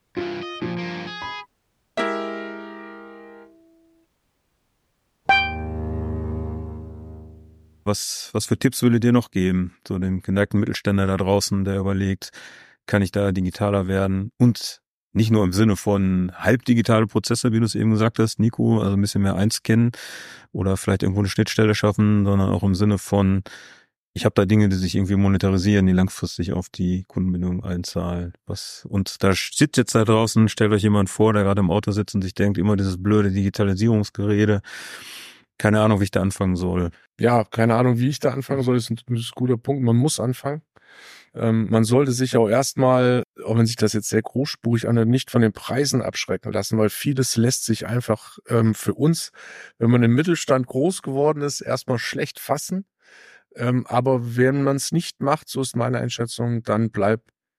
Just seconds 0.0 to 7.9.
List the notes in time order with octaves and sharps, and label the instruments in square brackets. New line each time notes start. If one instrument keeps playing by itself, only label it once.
[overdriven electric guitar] G2 E3 [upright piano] F4
[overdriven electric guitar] D#5
[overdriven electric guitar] A#2 [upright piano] F3
[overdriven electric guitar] G2 A#3
G#4
[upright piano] B5
[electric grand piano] G#3 G4 A#4 [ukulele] E4 E5
[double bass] D#2 G#2 [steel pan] G5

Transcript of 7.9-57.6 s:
Was, was für Tipps würdet ihr noch geben? So dem geneigten Mittelständler da draußen, der überlegt, kann ich da digitaler werden? Und nicht nur im Sinne von halbdigitale Prozesse, wie du es eben gesagt hast, Nico, also ein bisschen mehr einscannen oder vielleicht irgendwo eine Schnittstelle schaffen, sondern auch im Sinne von, ich habe da Dinge, die sich irgendwie monetarisieren, die langfristig auf die Kundenbindung einzahlen. Was und da sitzt jetzt da draußen, stellt euch jemand vor, der gerade im Auto sitzt und sich denkt, immer dieses blöde Digitalisierungsgerede. Keine Ahnung, wie ich da anfangen soll. Ja, keine Ahnung, wie ich da anfangen soll, ist ein, ist ein guter Punkt. Man muss anfangen. Ähm, man sollte sich auch erstmal, auch wenn sich das jetzt sehr großspurig anhört, nicht von den Preisen abschrecken lassen, weil vieles lässt sich einfach ähm, für uns, wenn man im Mittelstand groß geworden ist, erstmal schlecht fassen ähm, aber wenn man es nicht macht, so ist meine Einschätzung, dann bleibt